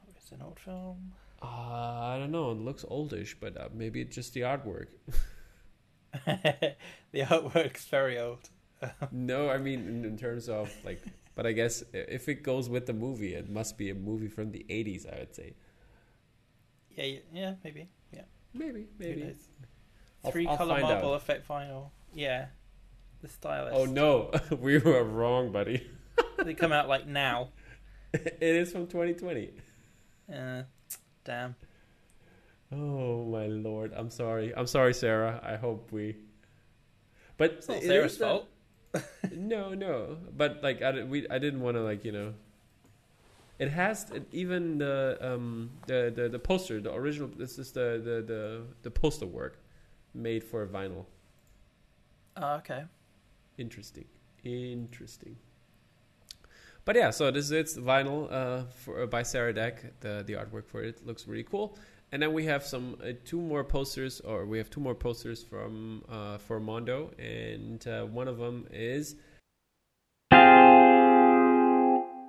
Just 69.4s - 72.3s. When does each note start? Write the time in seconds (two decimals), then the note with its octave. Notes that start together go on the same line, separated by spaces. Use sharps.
70.32 C4 F4 G4 G#4 F5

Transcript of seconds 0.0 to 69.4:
Or is it an old film? Uh, I don't know. It looks oldish, but uh, maybe it's just the artwork. the artwork's very old. no, I mean in, in terms of like, but I guess if it goes with the movie, it must be a movie from the '80s. I would say. Yeah, yeah, maybe. Yeah. Maybe, maybe. I'll- Three I'll color find marble out. effect vinyl. Yeah. The stylist. Oh no, we were wrong, buddy. they come out like now. it is from 2020. Uh, damn. Oh my lord, I'm sorry. I'm sorry, Sarah. I hope we. But It's not Sarah's fault. no, no. But like I, we, I didn't want to like you know. It has it, even the um the, the the poster, the original. This is the the the the poster work made for vinyl. Oh, okay. Interesting, interesting. But yeah, so this is it's vinyl uh, for by Sarah Deck. The the artwork for it looks really cool. And then we have some uh, two more posters, or we have two more posters from uh, for Mondo, and uh, one of them is